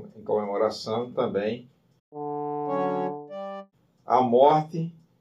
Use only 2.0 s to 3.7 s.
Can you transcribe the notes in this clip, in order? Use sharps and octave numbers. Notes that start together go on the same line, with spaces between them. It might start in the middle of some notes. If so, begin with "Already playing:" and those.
D3
F#3 C#4 C#5
G3 D5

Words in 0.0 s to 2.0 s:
em, comemoração também